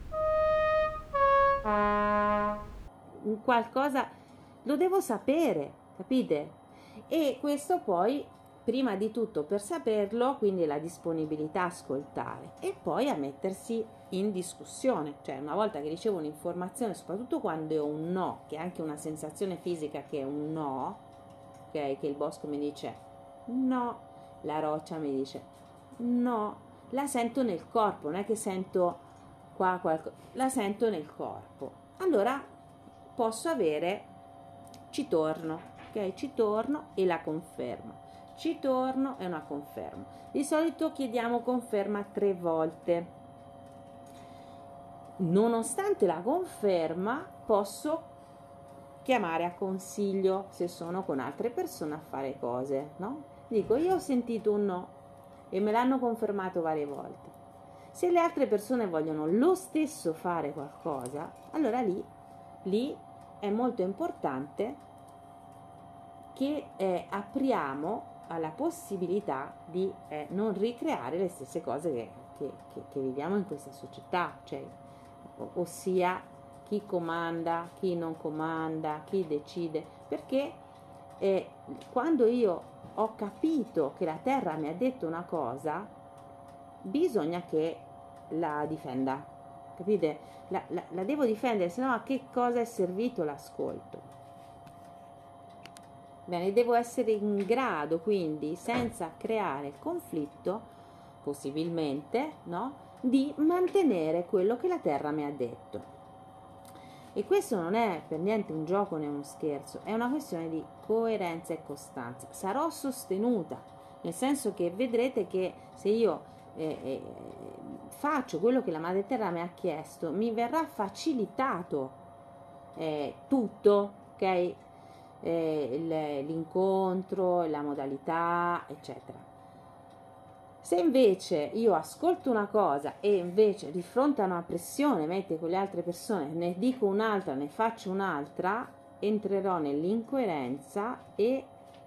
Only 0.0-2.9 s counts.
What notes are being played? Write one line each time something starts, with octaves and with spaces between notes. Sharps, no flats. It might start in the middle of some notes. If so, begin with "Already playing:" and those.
D#5
C#5
G#3